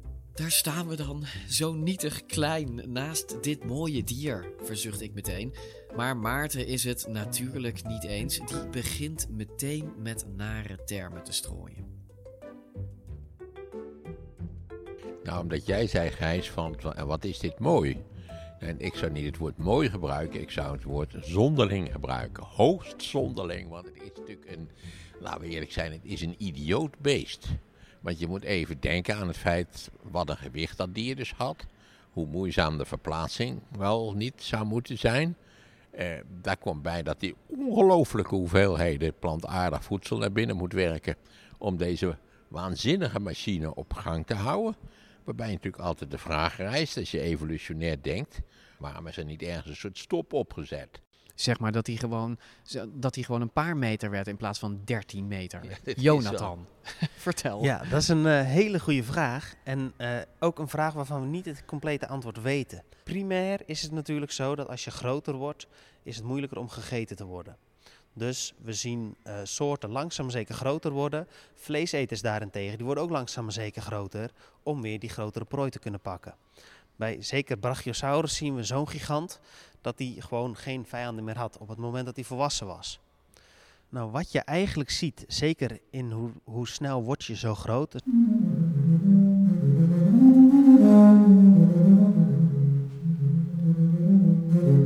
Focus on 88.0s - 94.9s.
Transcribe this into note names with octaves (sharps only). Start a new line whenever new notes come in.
C4
A#3
G#3
F3
C#3
E3
C#3
E3
G3
F3
C#3
E3
F3
G3
A#3
C4
C4
C#4
C4
G#3
G3
G3
E3
F3
G3
G#3
E3
C#3
E3
C#3
E3
C#3
E3
F3
E3
E3
F3
G3
E3
F3
C#3